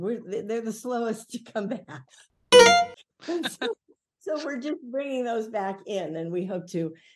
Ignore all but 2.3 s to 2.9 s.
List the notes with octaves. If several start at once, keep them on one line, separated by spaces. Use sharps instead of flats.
B4
A#4
F5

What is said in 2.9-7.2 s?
so, so we're just bringing those back in, and we hope to